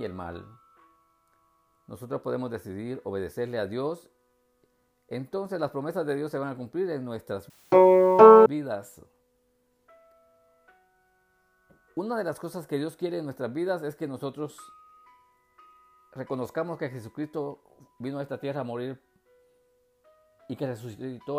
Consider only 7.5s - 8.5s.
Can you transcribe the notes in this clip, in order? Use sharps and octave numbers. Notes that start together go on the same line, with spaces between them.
F#3
A3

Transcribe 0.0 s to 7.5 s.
el mal. Nosotros podemos decidir obedecerle a Dios entonces las promesas de Dios se van a cumplir en nuestras